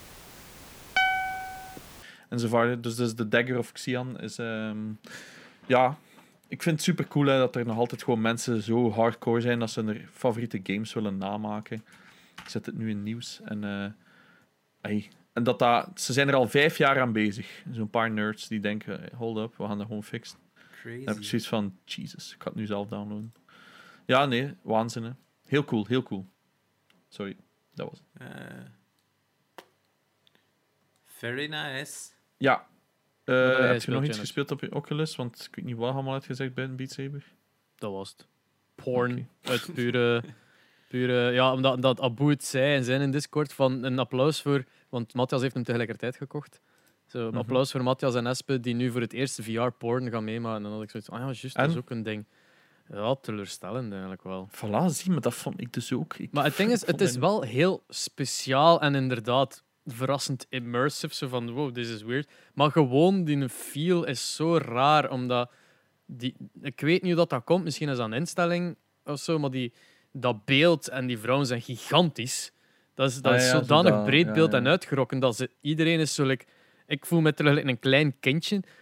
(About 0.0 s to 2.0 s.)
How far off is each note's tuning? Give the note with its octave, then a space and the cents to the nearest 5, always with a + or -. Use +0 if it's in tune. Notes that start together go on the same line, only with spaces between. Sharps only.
F#5 +35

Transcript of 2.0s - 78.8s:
enzovoort. Dus, dus de Dagger of Xian is... ehm, ja, ik vind het super cool hè, dat er nog altijd gewoon mensen zo hardcore zijn dat ze hun favoriete games willen namaken. Ik zet het nu in nieuws. En, eh, ey, en dat dat, ze zijn er al vijf jaar aan bezig. Zo'n paar nerds die denken, hey, hold up, we gaan dat gewoon fixen. Dan heb ik Crazy. zoiets van, Jesus, ik ga het nu zelf downloaden. Ja, nee, waanzin. hè. Heel cool, heel cool. Sorry, dat was het. Eh, very nice. Ja, eh, heb je nog iets gespeeld op je Oculus? Want ik weet niet wat allemaal uitgezegd bij een Beat Saber. Dat was het. Porn. Uit pure, pure... Ja, omdat dat Abu het zei in zijn Discord van een applaus voor... Want Matthias heeft hem tegelijkertijd gekocht. Zo, een Mhm. applaus voor Matthias en Espe, die nu voor het eerst VR-porn gaan meemaken. En dan had ik zoiets van, ah ja, juist, dat is En? ook een ding. Ja, teleurstellend eigenlijk wel. Voilà, zie, maar dat vond ik dus ook. Ik Maar het ding is, het is wel heel speciaal en inderdaad verrassend immersive. Zo van, wow, this is weird. Maar gewoon, die feel is zo raar, omdat... Die, ik weet niet hoe dat, dat komt, misschien is dat een instelling of zo, maar die, dat beeld en die vrouwen zijn gigantisch. Dat is, dat Ah is ja, zodanig breed beeld ja. en uitgerokken dat ze, iedereen is zo... like- ik voel me terug like een klein kindje.